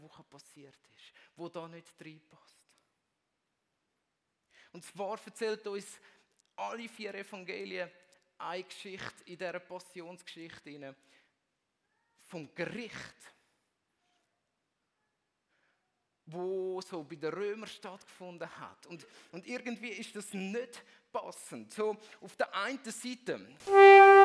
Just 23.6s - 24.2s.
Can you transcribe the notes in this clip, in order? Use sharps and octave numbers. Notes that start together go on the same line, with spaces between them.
G4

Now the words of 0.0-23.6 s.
Woche passiert ist, wo da nicht reinpasst. Und zwar erzählt uns alle vier Evangelien eine Geschichte in dieser Passionsgeschichte vom Gericht wo so bei den Römern stattgefunden hat. Und, und irgendwie ist das nicht passend. So auf der einen Seite,